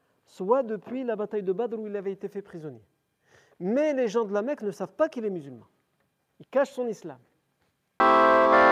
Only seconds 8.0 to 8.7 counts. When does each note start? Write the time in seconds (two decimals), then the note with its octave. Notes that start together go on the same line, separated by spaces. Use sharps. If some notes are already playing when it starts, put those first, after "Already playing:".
Already playing: A3 C4 E4 G4 C5 E5
8.52 D5 F5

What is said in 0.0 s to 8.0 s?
soit depuis la bataille de Badr où il avait été fait prisonnier. Mais les gens de la Mecque ne savent pas qu'il est musulman. Il cache son islam.